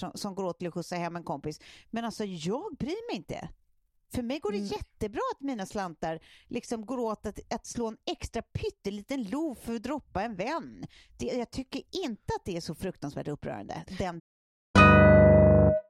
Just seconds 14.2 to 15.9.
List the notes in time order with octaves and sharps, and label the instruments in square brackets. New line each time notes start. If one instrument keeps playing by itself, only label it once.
[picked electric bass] D2 G2 [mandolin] B4 D#5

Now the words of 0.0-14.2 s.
som, som går åt till att skjutsa hem en kompis. Men alltså jag bryr mig inte. För mig går det mm. jättebra att mina slantar liksom går åt att, att slå en extra pytteliten lo för att droppa en vän. Det, jag tycker inte att det är så fruktansvärt upprörande, den